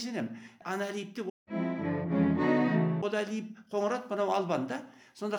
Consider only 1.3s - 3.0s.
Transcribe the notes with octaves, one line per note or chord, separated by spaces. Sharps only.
F3 G#3 C4 E4
G2 D3 F3
F2 C#3 E3 G#3 C#4
D3 F#3 B3 D#4 F#4
C#3 E3 A3